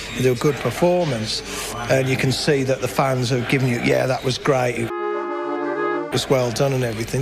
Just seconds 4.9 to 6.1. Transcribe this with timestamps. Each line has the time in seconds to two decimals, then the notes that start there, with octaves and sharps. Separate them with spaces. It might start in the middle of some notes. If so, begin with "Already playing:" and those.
Already playing: F4 G#4
4.98 G#3
5.13 D4
5.28 D4
5.44 D3
5.60 D4
5.65 G4
5.74 D#3 F4 G#4
5.90 D4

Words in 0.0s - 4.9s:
You do a good performance, and you can see that the fans have given you, yeah, that was great, it